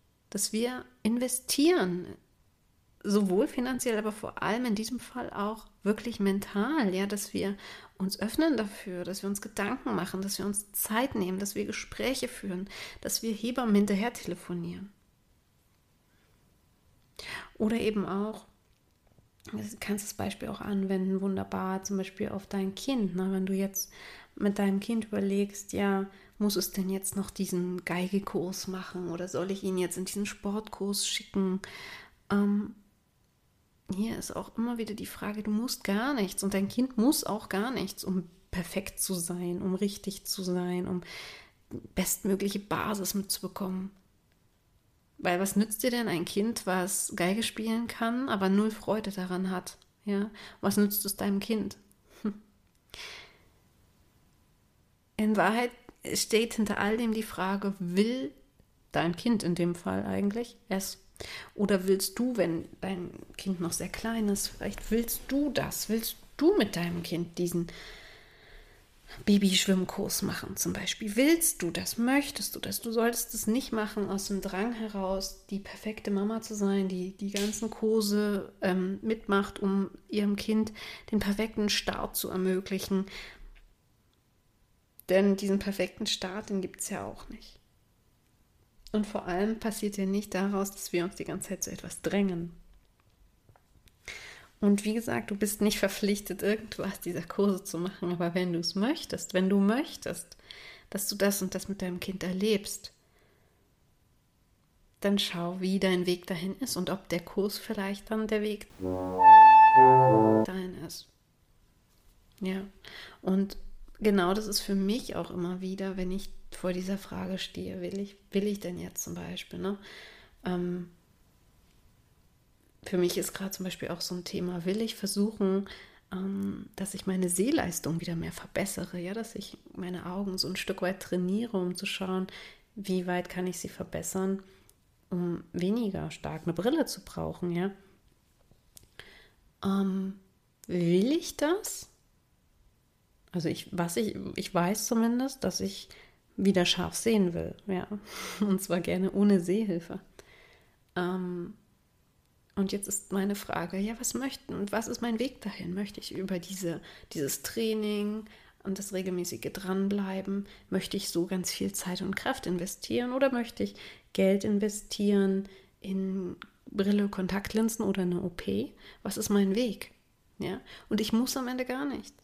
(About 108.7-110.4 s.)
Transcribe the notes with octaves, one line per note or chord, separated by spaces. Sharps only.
F#2
A5
C3
A2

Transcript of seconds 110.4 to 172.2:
dahin ist. Ja, und genau das ist für mich auch immer wieder, wenn ich vor dieser Frage stehe, will ich, will ich denn jetzt zum Beispiel, ne? Ähm, für mich ist gerade zum Beispiel auch so ein Thema, will ich versuchen, ähm, dass ich meine Sehleistung wieder mehr verbessere, ja, dass ich meine Augen so ein Stück weit trainiere, um zu schauen, wie weit kann ich sie verbessern, um weniger stark eine Brille zu brauchen, ja. Ähm, will ich das? Also ich, was ich, ich weiß zumindest, dass ich wieder scharf sehen will, ja. Und zwar gerne ohne Sehhilfe. Ähm, und jetzt ist meine Frage, ja, was möchten und was ist mein Weg dahin? Möchte ich über diese, dieses Training und das regelmäßige Dranbleiben, möchte ich so ganz viel Zeit und Kraft investieren oder möchte ich Geld investieren in Brille, Kontaktlinsen oder eine OP? Was ist mein Weg? Ja, und ich muss am Ende gar nichts.